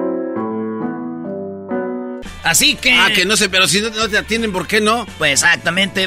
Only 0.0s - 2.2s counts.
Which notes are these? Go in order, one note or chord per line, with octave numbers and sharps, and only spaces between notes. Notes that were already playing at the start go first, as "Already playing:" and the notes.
Already playing: F#3 C4 E4
A2
E3 B3
G2
F#3 B3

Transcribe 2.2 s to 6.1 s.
Así que... Ah, que no sé, pero si no, no te atienden, ¿por qué no? Pues exactamente.